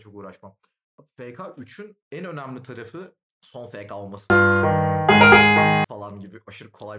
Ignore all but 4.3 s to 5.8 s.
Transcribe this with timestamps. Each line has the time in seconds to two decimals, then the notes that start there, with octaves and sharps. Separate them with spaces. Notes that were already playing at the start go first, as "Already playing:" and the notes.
Already playing: G2 F4
4.63 D#3
5.09 G#2 G#4
5.21 A#4
5.32 G#4
5.56 D#3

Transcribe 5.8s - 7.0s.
falan gibi aşırı kolay